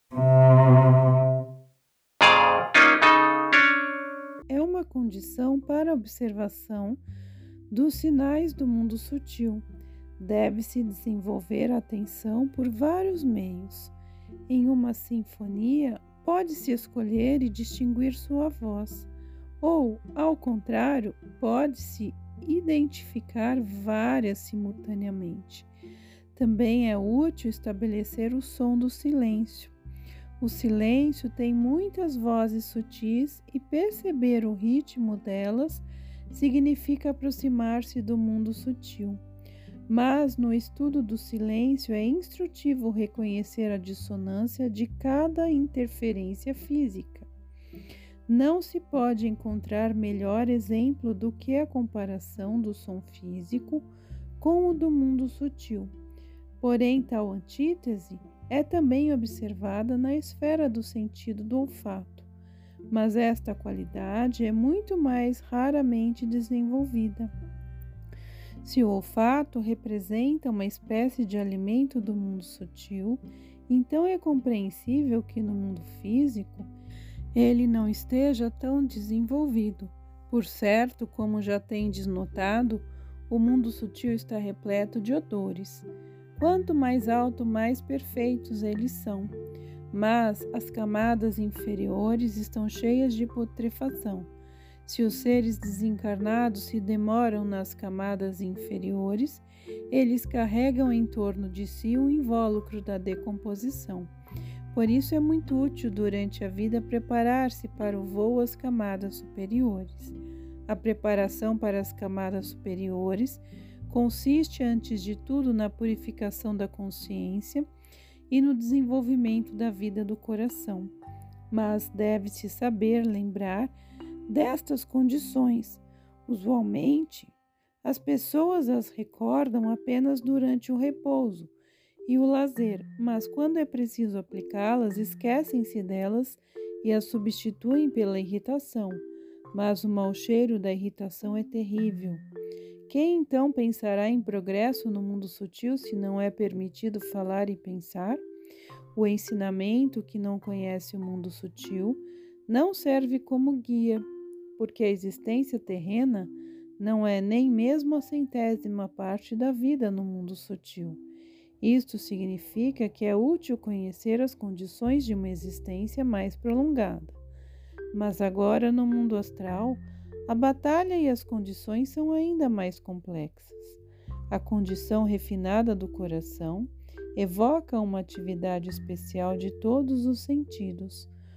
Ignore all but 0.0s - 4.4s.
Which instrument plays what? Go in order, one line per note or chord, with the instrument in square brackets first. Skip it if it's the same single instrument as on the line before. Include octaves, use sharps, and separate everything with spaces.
[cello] C3
[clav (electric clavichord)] F2 A#2 C#3 G#4 D5 F5
A#3 C#4 D#4 F4
C#3 D#4 A4
C#4 D4 C#5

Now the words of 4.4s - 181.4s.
é uma condição para a observação dos sinais do mundo sutil. Deve-se desenvolver a atenção por vários meios. Em uma sinfonia, pode-se escolher e distinguir sua voz ou, ao contrário, pode-se identificar várias simultaneamente. Também é útil estabelecer o som do silêncio. O silêncio tem muitas vozes sutis e perceber o ritmo delas significa aproximar-se do mundo sutil. Mas no estudo do silêncio é instrutivo reconhecer a dissonância de cada interferência física. Não se pode encontrar melhor exemplo do que a comparação do som físico com o do mundo sutil. Porém, tal antítese é também observada na esfera do sentido do olfato, mas esta qualidade é muito mais raramente desenvolvida. Se o olfato representa uma espécie de alimento do mundo sutil, então é compreensível que no mundo físico ele não esteja tão desenvolvido. Por certo, como já tendes notado, o mundo sutil está repleto de odores. Quanto mais alto, mais perfeitos eles são. Mas as camadas inferiores estão cheias de putrefação. Se os seres desencarnados se demoram nas camadas inferiores, eles carregam em torno de si o invólucro da decomposição. Por isso é muito útil durante a vida preparar-se para o voo às camadas superiores. A preparação para as camadas superiores consiste, antes de tudo, na purificação da consciência e no desenvolvimento da vida do coração. Mas deve-se saber lembrar destas condições. Usualmente, as pessoas as recordam apenas durante o repouso e o lazer, mas quando é preciso aplicá-las, esquecem-se delas e as substituem pela irritação. Mas o mau cheiro da irritação é terrível. Quem então pensará em progresso no mundo sutil se não é permitido falar e pensar? O ensinamento que não conhece o mundo sutil não serve como guia, porque a existência terrena não é nem mesmo a centésima parte da vida no mundo sutil. Isto significa que é útil conhecer as condições de uma existência mais prolongada. Mas agora, no mundo astral, a batalha e as condições são ainda mais complexas. A condição refinada do coração evoca uma atividade especial de todos os sentidos.